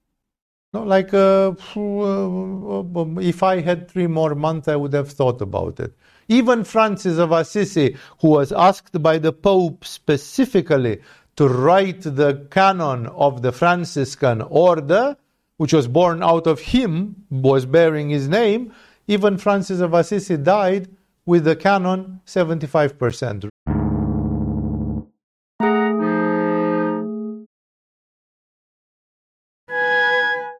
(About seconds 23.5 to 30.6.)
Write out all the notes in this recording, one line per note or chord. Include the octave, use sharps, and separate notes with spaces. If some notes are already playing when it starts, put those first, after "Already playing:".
D2 G#2
A3 G#4 F#5 A#5
F3 D#4
B4 G#5 G#6